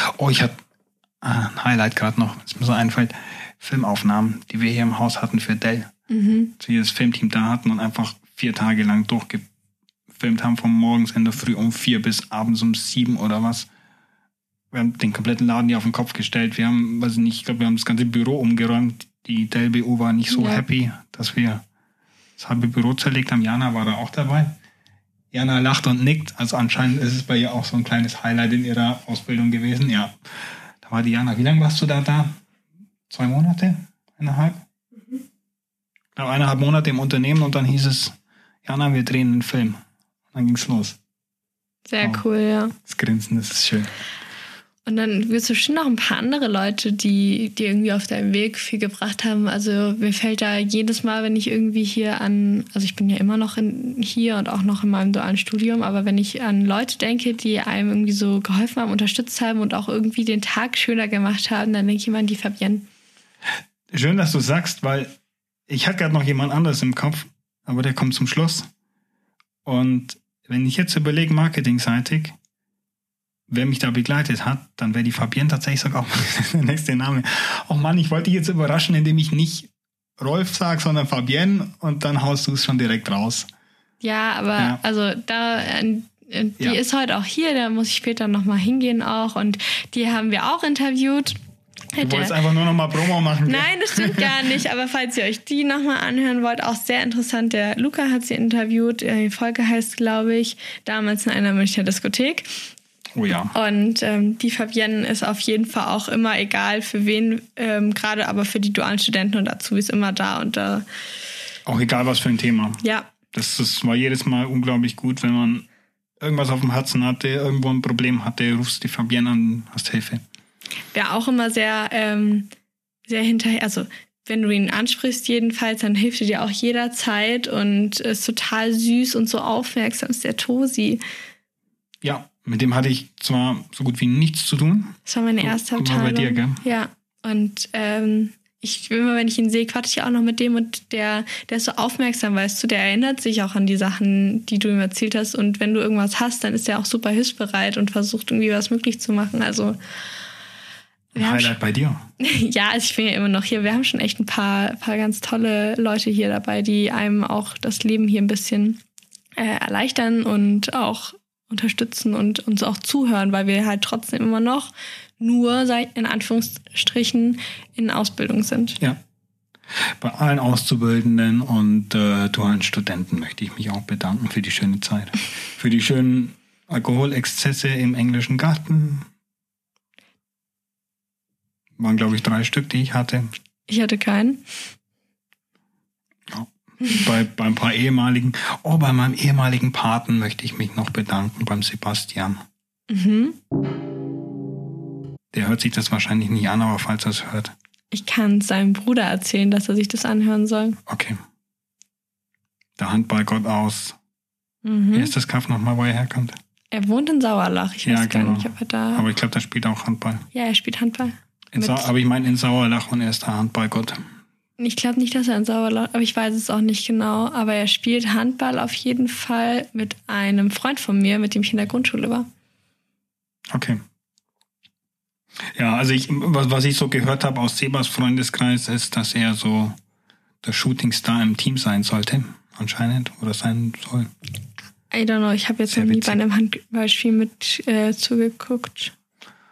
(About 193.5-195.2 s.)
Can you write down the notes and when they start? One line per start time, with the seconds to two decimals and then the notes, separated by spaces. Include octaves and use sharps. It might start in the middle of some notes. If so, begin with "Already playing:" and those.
193.51 C#3 E3 G3